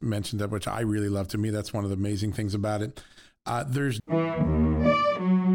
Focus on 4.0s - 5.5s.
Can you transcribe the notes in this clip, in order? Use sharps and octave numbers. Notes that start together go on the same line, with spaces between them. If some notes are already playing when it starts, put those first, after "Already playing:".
E3
D#2
D5
F#3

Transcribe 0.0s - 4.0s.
mentioned, that which I really love. To me, that's one of the amazing things about it. Uh, there's